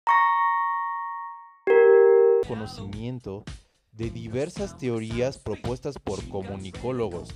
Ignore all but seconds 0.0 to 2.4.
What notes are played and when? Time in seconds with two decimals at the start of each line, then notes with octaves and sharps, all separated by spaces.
0.07 A#5 C#6 A#6
1.67 G4 A#4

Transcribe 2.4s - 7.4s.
conocimiento de diversas teorías propuestas por comunicólogos